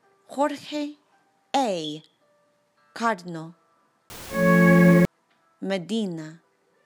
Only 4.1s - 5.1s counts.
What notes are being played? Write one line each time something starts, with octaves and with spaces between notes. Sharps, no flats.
F3 A3 C#4 C#5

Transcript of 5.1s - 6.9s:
Medina